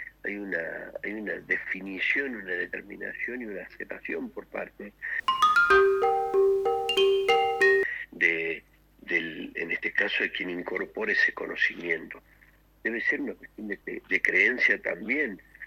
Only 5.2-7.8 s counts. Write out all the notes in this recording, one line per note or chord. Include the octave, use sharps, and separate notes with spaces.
C6
D#6
F6
G4 D#6 G6
A#4 G5
G4
A#4 G5
F7
G4 D#7 G7
A#4 G5 C7 F7
G4 A#6 D#7